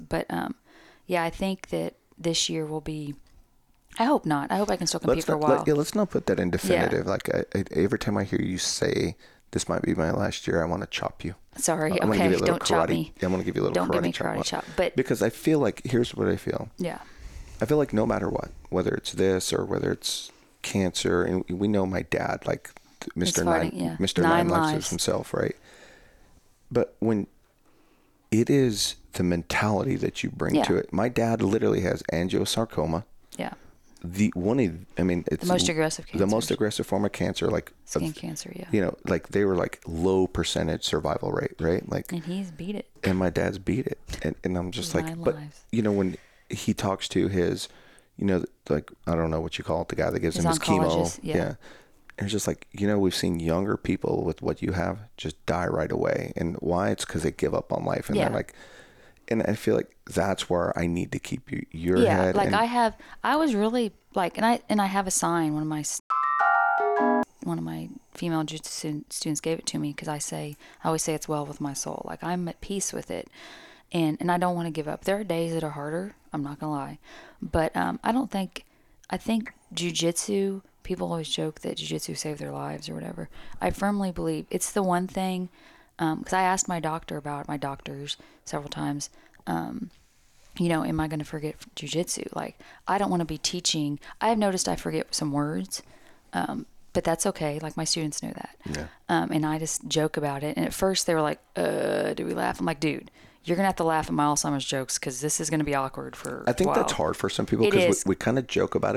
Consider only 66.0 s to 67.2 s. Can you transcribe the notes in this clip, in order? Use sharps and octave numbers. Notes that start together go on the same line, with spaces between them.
C6 D6 E6
D6 A#6
F5 G5 G#5 F6 F#6
A#5
G#4 F5
B3 D4 D#5 G#5 B5 G#6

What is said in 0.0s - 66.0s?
But um yeah i think that this year will be i hope not. I hope i can still compete let's for a while let, yeah, let's not put that in definitive. Like, I, I, every time I hear you say, this might be my last year, I want to chop you. sorry. I'm gonna okay. give you a don't chop karate- me. Yeah, I'm to give you a little don't karate, give me chop. karate chop but Because I feel like, here's what I feel. yeah. I feel like no matter what, whether it's this or whether it's cancer, and we know my dad, like Mr. Nine, yeah. Mr. Nine Nine, likes lives. himself, right? But when it is the mentality that you bring Yeah. to it, my dad literally has angiosarcoma. yeah The one, of- I mean, it's the most aggressive the most aggressive form of cancer, like of- skin cancer yeah you know, like they were like low percentage survival rate, right? Like and he's beat it and my dad's beat it and, and i'm just like Nine but you know when he talks to his you know like i don't know what you call it the guy that gives His him his chemo. oncologist, yeah. and it's just like you know we've seen younger people with what you have just die right away. And why? It's because they give up on life. And Yeah. they're like and i feel like that's where i need to keep you your yeah head like and, i have i was really like and i and i have a sign one of my